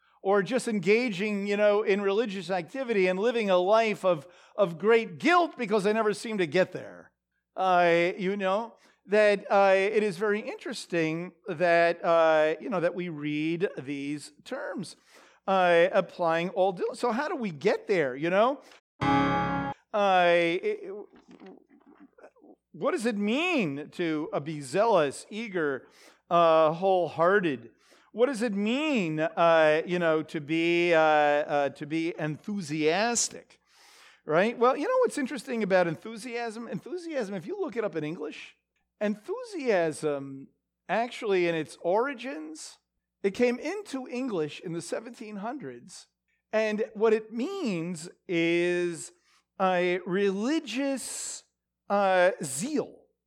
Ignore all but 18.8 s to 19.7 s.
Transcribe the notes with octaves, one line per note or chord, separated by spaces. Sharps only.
C2 G#2 C#3 F3 G#3 C#4